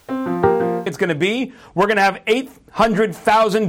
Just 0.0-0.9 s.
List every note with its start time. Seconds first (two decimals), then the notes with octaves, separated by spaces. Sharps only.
0.09 C4
0.26 F3
0.43 A#3 G4 A#4
0.60 F3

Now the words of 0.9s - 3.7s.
it's going to be. We're going to have 800,000